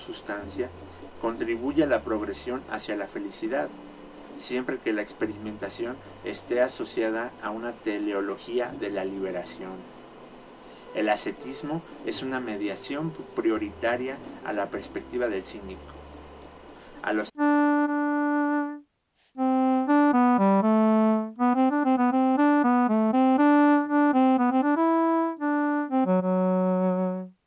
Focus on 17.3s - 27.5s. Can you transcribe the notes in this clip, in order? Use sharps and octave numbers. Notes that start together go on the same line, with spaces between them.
D4
D4
C4
D4
B3
G3
A3
B3
C4
D4
C4
B3
C4
D4
B3
A3
C4
D4
D4
C4
B3
C4
D4
E4
D4
C4
F#3
F#3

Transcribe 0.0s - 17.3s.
sustancia, contribuye a la progresión hacia la felicidad, siempre que la experimentación esté asociada a una teleología de la liberación. El ascetismo es una mediación prioritaria a la perspectiva del cínico. A los